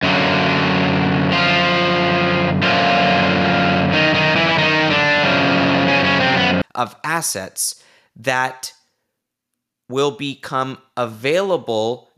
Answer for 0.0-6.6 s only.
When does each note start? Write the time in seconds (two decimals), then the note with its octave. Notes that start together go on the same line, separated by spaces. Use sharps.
0.03 F#2 D3 F#3 A#3
1.32 F3 F4
2.62 F#2 D3 F3 A#3 F4
3.93 D#3 D#4
4.14 D#3 D#4
4.36 E3 E4
4.49 E4
4.58 D#3 D#4
4.90 D3 D4
5.23 F#2 C#3 F3
5.87 C#3 C#4
6.04 C#3 C#4
6.20 C3 C4
6.37 B3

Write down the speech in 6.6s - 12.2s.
of assets that will become available